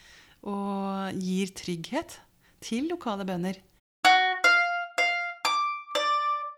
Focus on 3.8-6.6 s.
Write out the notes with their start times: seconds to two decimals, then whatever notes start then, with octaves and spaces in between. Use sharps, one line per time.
4.05 F#4
4.44 F5
4.98 F5
5.45 D6
5.95 D5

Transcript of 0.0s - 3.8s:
Og gir trygghet til lokale bønder